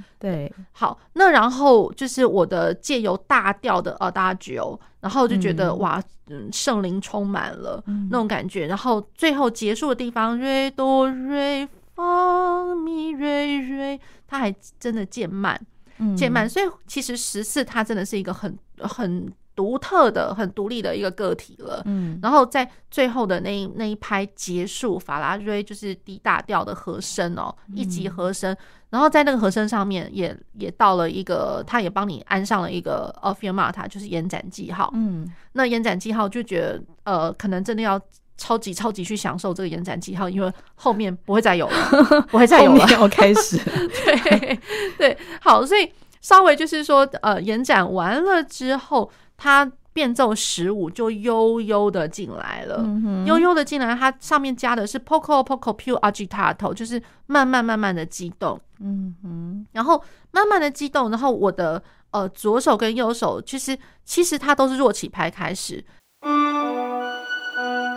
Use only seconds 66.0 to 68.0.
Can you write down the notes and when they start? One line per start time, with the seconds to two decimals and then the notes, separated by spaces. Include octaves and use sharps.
66.24 D4 D6
66.62 B3
67.02 F#6
67.52 B3 F#6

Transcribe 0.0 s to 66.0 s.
对，好，那然后就是我的借由大调的 Adagio，然后就觉得哇，嗯，圣灵充满了那种感觉。然后最后结束的地方，Re Do Re Fa Mi Re Re，它还真的渐慢。渐慢，所以其实十四它真的是一个很很独特的、很独立的一个个体了。嗯，然后在最后的那一那一拍结束，法拉瑞就是低大调的和声哦，一级和声。然后在那个和声上面也也到了一个，他也帮你安上了一个 affirmata，就是延展记号。嗯，那延展记号就觉得呃，可能真的要。超级超级去享受这个延展记号，因为后面不会再有了， 不会再有了，要开始。对 对，好，所以稍微就是说，呃，延展完了之后，它变奏十五就悠悠的进来了，嗯、悠悠的进来，它上面加的是 poco poco più agitato，就是慢慢慢慢的激动，嗯哼，然后慢慢的激动，然后我的。呃，左手跟右手其实其实它都是弱起拍开始，